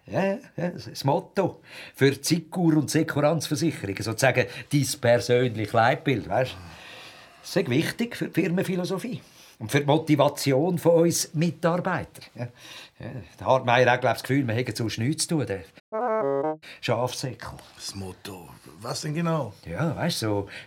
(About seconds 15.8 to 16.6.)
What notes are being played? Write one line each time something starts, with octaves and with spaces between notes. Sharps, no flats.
A3
B3
A3
C#3
D#3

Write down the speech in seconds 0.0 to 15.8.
Ja, ja, das Motto. Für die Zikur- und Sekuranzversicherung. Sozusagen dein persönliches Leitbild. Weißt? Das ist wichtig für die Firmenphilosophie. Und für die Motivation von uns Mitarbeitern. Ja. Ja, der Hartmeier hat glaub, das Gefühl, wir hätten sonst nichts zu tun, der